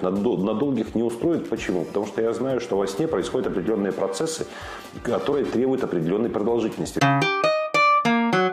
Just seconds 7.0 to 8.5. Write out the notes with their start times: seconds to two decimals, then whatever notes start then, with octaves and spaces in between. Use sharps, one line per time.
7.01 C#3
7.22 G4
7.44 D#5
7.74 D5
8.05 A#3
8.33 F#3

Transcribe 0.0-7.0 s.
На, на долгих не устроит. Почему? Потому что я знаю, что во сне происходят определенные процессы, которые требуют определенной продолжительности.